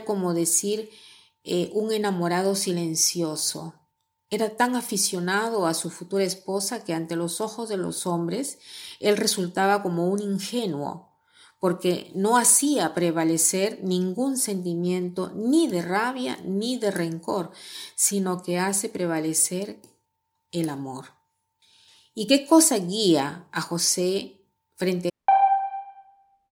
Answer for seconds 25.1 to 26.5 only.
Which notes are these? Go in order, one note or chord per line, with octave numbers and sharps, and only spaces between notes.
G5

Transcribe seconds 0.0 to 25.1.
como decir eh, un enamorado silencioso. Era tan aficionado a su futura esposa que ante los ojos de los hombres él resultaba como un ingenuo, porque no hacía prevalecer ningún sentimiento ni de rabia ni de rencor, sino que hace prevalecer el amor. ¿Y qué cosa guía a José frente